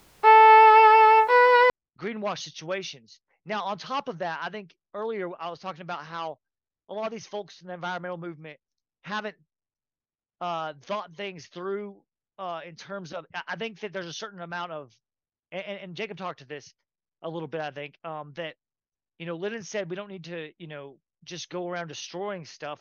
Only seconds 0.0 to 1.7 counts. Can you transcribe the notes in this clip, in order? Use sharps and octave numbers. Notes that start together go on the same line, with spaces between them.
A4
B4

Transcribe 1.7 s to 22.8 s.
greenwash situations. Now, on top of that, I think earlier I was talking about how a lot of these folks in the environmental movement haven't uh, thought things through uh, in terms of. I think that there's a certain amount of and, and Jacob talked to this a little bit, I think, um, that, you know, Lenin said we don't need to, you know, just go around destroying stuff.